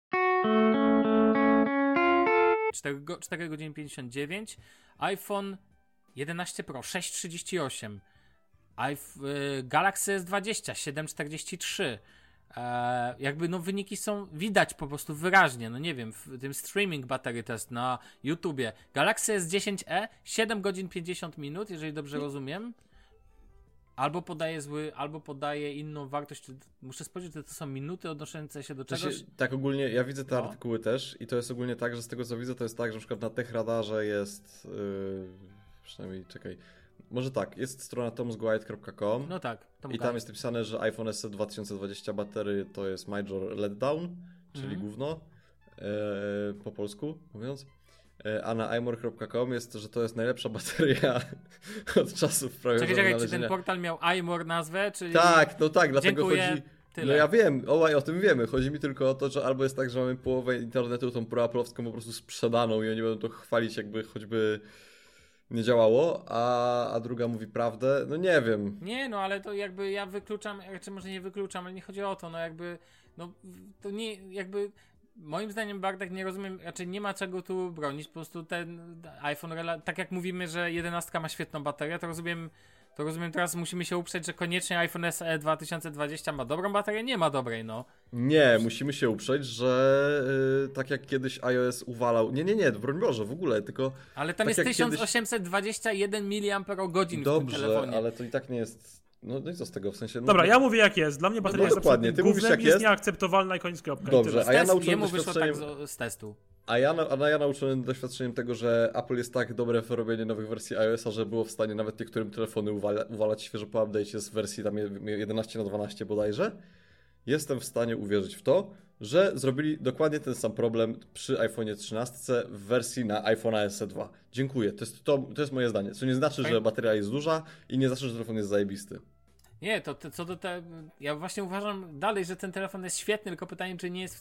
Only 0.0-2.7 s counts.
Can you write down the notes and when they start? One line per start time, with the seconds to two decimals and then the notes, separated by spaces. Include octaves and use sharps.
0.13 F#4
0.44 A3
0.74 C#4
1.05 A3
1.35 C#4
1.66 C#4
1.96 F4
2.26 A4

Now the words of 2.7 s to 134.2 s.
4, go, 4 godziny 59, iPhone 11 Pro 6,38, iPhone, y, Galaxy S20 7,43, E, jakby no wyniki są widać po prostu wyraźnie, no nie wiem, w tym streaming battery test na YouTubie. Galaxy S10e 7 godzin 50 minut, jeżeli dobrze rozumiem. Albo podaje zły, albo podaje inną wartość. Muszę spojrzeć, czy to są minuty odnoszące się do czegoś. się, tak ogólnie, ja widzę te No. artykuły też i to jest ogólnie tak, że z tego co widzę, to jest tak, że na przykład na TechRadarze jest, yy, przynajmniej, czekaj, może tak, jest strona tomsguide.com No tak, to i tam jest napisane, że iPhone SE 2020 batery to jest major letdown, czyli Mhm. gówno, e, po polsku mówiąc. E, A na imore.com jest, że to jest najlepsza bateria od czasów prawie Czekaj, czekaj, czy ten portal miał iMore nazwę, czyli... Tak, no tak, dlatego Dziękuję, chodzi. tyle. No ja wiem, o, o tym wiemy. Chodzi mi tylko o to, że albo jest tak, że mamy połowę internetu tą proaplowską po prostu sprzedaną i oni będą to chwalić, jakby choćby nie działało, a, a druga mówi prawdę. No nie wiem. Nie, no ale to jakby ja wykluczam, czy może nie wykluczam, ale nie chodzi o to, no jakby, no to nie, jakby moim zdaniem Bartek nie rozumiem, raczej nie ma czego tu bronić, po prostu ten iPhone, tak jak mówimy, że 11 ma świetną baterię, to rozumiem, to rozumiem teraz musimy się uprzeć, że koniecznie iPhone SE 2020 ma dobrą baterię, nie ma dobrej, no. Nie, musimy się uprzeć, że y, tak jak kiedyś iOS uwalał. Nie, nie, nie, broń Boże, w ogóle, tylko. Ale tam Tak jest jak kiedyś- 1821 mAh Dobrze, ale to i tak nie jest. No, no i co z tego w sensie. No, Dobra, ja mówię jak jest. Dla mnie bateria no jest dokładnie, ty mówisz, jak jest jest. nieakceptowalna i koniec kropka. Dobrze, a ja jemu wyszło tak z, z testu. A ja, na- a ja nauczony doświadczeniem tego, że Apple jest tak dobre w robieniu nowych wersji iOS-a, że było w stanie nawet niektórym telefony uwala, uwalać świeżo po update'cie z wersji tam je- 11 na 12 bodajże. Jestem w stanie uwierzyć w to, że zrobili dokładnie ten sam problem przy iPhone'ie 13 w wersji na iPhone'a SE 2. Dziękuję. To jest, to, to jest moje zdanie. Co nie znaczy, że bateria jest duża i nie znaczy, że telefon jest zajebisty. Nie, to, to co do te. Ja właśnie uważam dalej, że ten telefon jest świetny, tylko pytanie, czy nie jest w